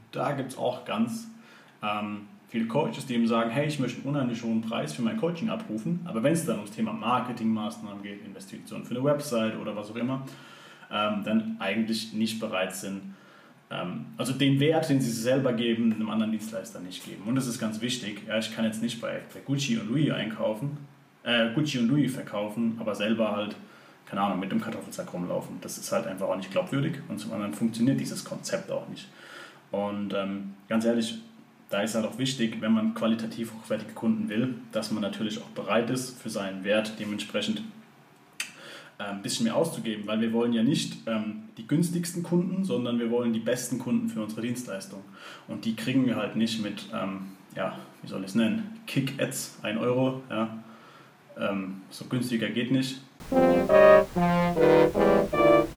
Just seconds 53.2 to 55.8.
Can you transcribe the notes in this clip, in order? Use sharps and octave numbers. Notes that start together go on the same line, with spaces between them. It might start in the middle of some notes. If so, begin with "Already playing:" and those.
F2 F3 G3 B3 C4
D2 G3 C#5 D#5
F3
D#3 G3 F4 A#4 B4
E2 E3 G3 G#3 C#5 D5
D2 D#3 E4 F4 D5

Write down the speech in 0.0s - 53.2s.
Da gibt es auch ganz ähm, viele Coaches, die eben sagen, hey, ich möchte einen unheimlich hohen Preis für mein Coaching abrufen, aber wenn es dann ums Thema Marketingmaßnahmen geht, Investitionen für eine Website oder was auch immer, ähm, dann eigentlich nicht bereit sind, ähm, also den Wert, den sie selber geben, einem anderen Dienstleister nicht geben. Und das ist ganz wichtig. Ja, ich kann jetzt nicht bei, bei Gucci und Louis einkaufen, äh, Gucci und Louis verkaufen, aber selber halt keine Ahnung, mit dem Kartoffelsack rumlaufen. Das ist halt einfach auch nicht glaubwürdig und zum anderen funktioniert dieses Konzept auch nicht. Und ähm, ganz ehrlich, da ist halt auch wichtig, wenn man qualitativ hochwertige Kunden will, dass man natürlich auch bereit ist, für seinen Wert dementsprechend ein bisschen mehr auszugeben, weil wir wollen ja nicht ähm, die günstigsten Kunden, sondern wir wollen die besten Kunden für unsere Dienstleistung. Und die kriegen wir halt nicht mit, ähm, ja, wie soll ich es nennen, Kick-Ads, 1 Euro, ja. Ähm, so günstiger geht nicht